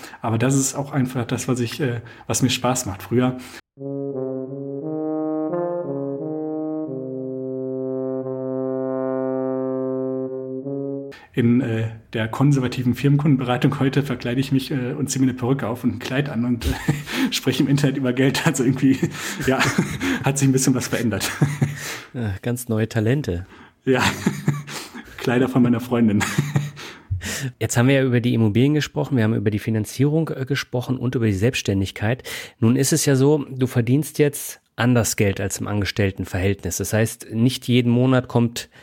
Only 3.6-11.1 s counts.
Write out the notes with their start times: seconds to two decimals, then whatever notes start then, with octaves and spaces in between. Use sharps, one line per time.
3.79 C#3
4.13 C3
4.47 C#3
4.82 D#3
5.50 F3
5.84 C#3
6.18 D#3
6.87 C3
8.23 C3
10.29 C3
10.63 C#3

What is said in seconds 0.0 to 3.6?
aber das ist auch einfach das, was ich, äh, was mir Spaß macht. Früher